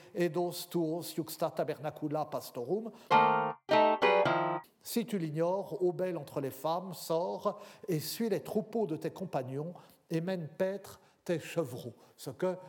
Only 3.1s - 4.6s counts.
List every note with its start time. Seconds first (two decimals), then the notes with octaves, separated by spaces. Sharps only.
3.11 D#3 A3 A#3 C5
3.69 A3 D#4 G4
4.02 F#3 G3 G#4 B4
4.25 D#3 F3 E4